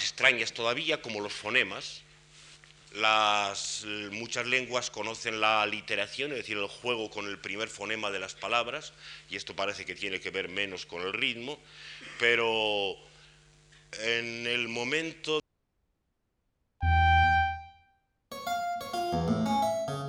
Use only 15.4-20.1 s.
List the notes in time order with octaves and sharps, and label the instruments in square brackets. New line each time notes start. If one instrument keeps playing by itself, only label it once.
[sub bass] E2 [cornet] G5
[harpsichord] C#5
F5
C#5
F4
E2
A2
C#4
E5
C#3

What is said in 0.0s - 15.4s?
extrañas todavía, como los fonemas, las, muchas lenguas conocen la literación, es decir, el juego con el primer fonema de las palabras, y esto parece que tiene que ver menos con el ritmo, pero en el momento